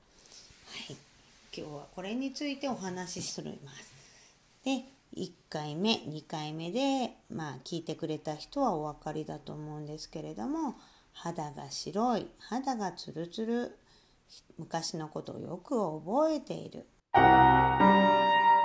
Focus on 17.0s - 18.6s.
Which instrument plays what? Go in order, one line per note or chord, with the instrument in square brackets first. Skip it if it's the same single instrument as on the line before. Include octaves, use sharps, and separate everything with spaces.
[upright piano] C2 F#5 G5 [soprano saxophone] A#5
[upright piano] G3 [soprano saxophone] A#5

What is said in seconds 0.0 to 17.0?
はい、今日はこれについてお話しするます。で、1回目、2回目で、まあ、聞いてくれた人はお分かりだと思うんですけれども、肌が白い、肌がツルツル、昔のことをよく覚えている。